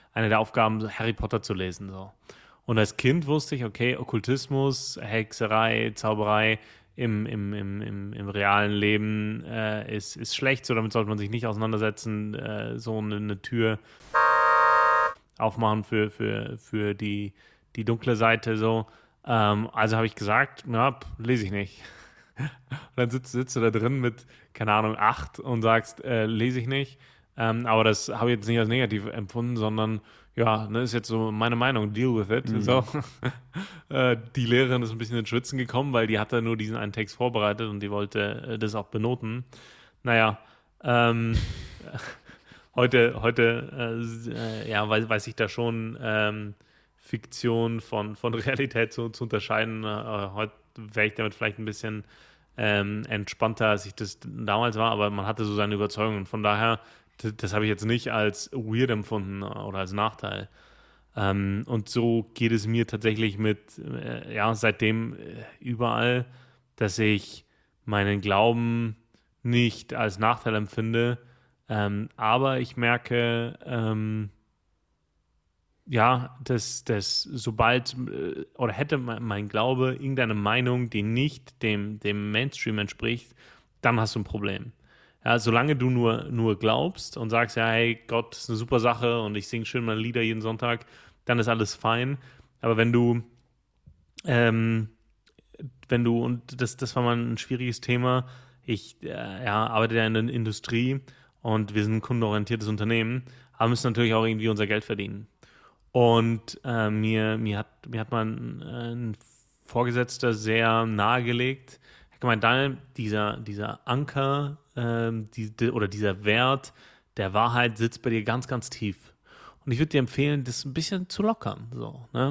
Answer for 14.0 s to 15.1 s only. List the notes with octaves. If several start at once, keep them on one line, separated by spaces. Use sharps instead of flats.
A#4 C5 C#5 D#5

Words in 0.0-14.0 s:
eine der Aufgaben, Harry Potter zu lesen. So. Und als Kind wusste ich, okay, Okkultismus, Hexerei, Zauberei im, im, im, im, im realen Leben äh, ist, ist schlecht, so damit sollte man sich nicht auseinandersetzen, äh, so eine, eine Tür